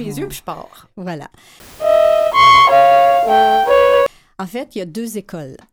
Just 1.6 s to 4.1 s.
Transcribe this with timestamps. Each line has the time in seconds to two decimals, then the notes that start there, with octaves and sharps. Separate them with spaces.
1.82 D#5 E5
2.34 C6 C#6
2.70 C#5 F5
3.26 A3 G5
3.66 B4 C#5